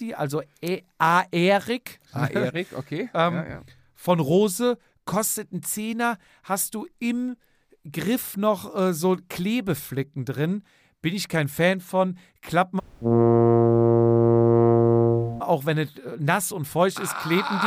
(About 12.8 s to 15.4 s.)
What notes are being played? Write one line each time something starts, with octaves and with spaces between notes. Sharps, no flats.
A#2